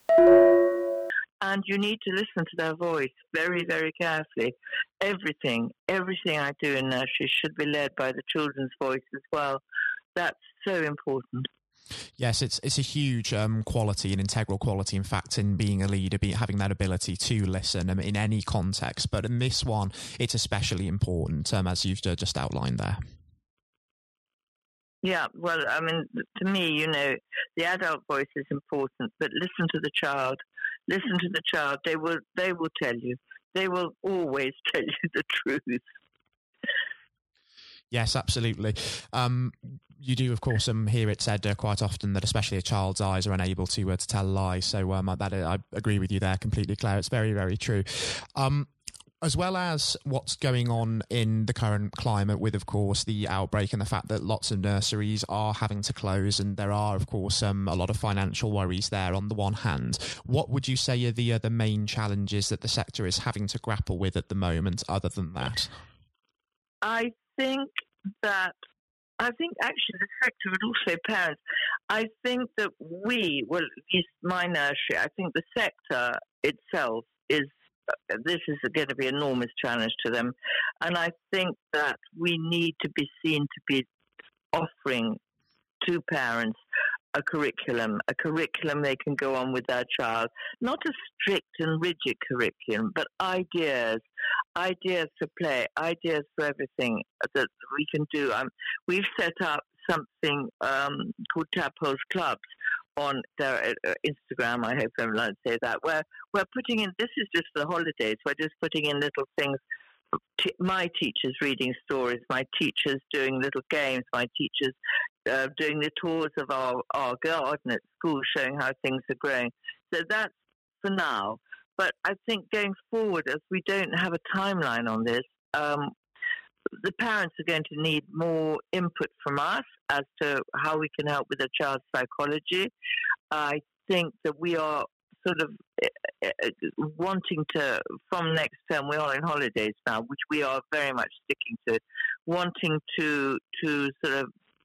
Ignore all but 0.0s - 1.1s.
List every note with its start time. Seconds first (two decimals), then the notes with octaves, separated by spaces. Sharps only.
0.09 E5
0.18 F4
0.27 C#5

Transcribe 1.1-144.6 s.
And you need to listen to their voice very, very carefully. Everything, everything I do in nursery should be led by the children's voice as well. That's so important. Yes, it's it's a huge um, quality, an integral quality, in fact, in being a leader, be, having that ability to listen um, in any context. But in this one, it's especially important, um, as you've just outlined there. Yeah, well, I mean, to me, you know, the adult voice is important, but listen to the child. Listen to the child. They will. They will tell you. They will always tell you the truth. Yes, absolutely. Um, you do, of course, um, hear it said uh, quite often that especially a child's eyes are unable to uh, to tell lies. So um, that I agree with you there completely, Claire. It's very, very true. Um, as well as what's going on in the current climate with, of course, the outbreak and the fact that lots of nurseries are having to close and there are, of course, um, a lot of financial worries there on the one hand. What would you say are the, uh, the main challenges that the sector is having to grapple with at the moment other than that? I think that I think actually the sector and also parents. I think that we, well, at least my nursery, I think the sector itself is. This is going to be an enormous challenge to them, and I think that we need to be seen to be offering to parents a curriculum, a curriculum they can go on with their child. Not a strict and rigid curriculum, but ideas, ideas for play, ideas for everything that we can do. Um, we've set up something um, called Tadpoles Clubs on their uh, Instagram. I hope I'm allowed to say that, where we're putting in. This is just the holidays. We're just putting in little things. My teachers reading stories, my teachers doing little games, my teachers uh, doing the tours of our, our garden at school, showing how things are growing. So that's for now. But I think going forward, as we don't have a timeline on this, um, the parents are going to need more input from us as to how we can help with the child's psychology. I think that we are sort of uh, wanting to, from next term, we are in holidays now, which we are very much sticking to, wanting to to sort of